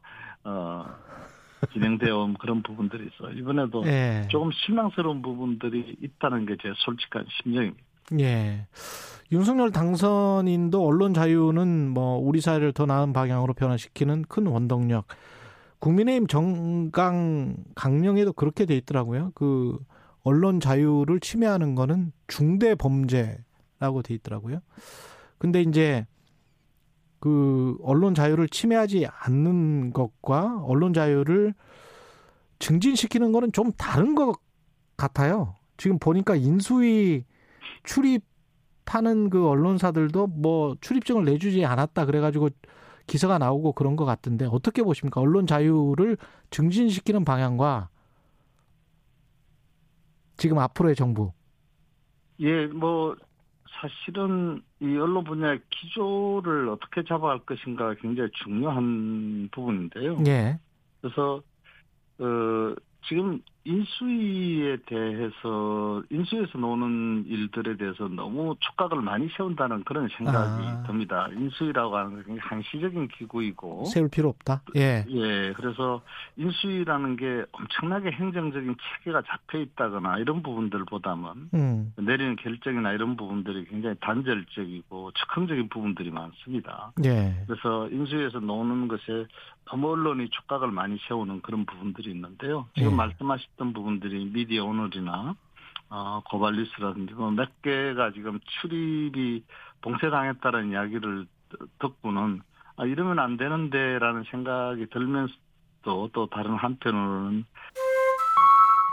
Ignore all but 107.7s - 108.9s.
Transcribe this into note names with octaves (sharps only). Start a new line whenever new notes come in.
C5
E6
C#6